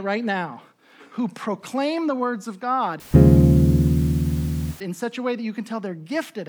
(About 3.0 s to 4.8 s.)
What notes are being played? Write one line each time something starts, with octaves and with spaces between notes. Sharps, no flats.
D#2 C#3 F3 G#3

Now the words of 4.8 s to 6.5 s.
in such a way that you can tell they're gifted